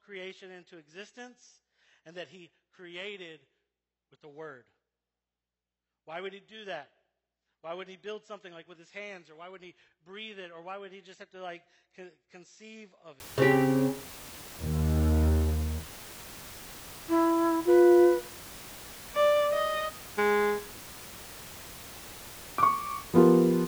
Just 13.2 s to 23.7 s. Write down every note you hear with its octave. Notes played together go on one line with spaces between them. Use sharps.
C#3 C4 G4
D#2
E4
F4 B4
D5
D#5
G#3
C#6 D6
F3 B3 F4 G4 A#4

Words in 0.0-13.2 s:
creation into existence and that He created with the Word. Why would He do that? Why would he build something like with his hands, or why would he breathe it, or why would he just have to like co- conceive of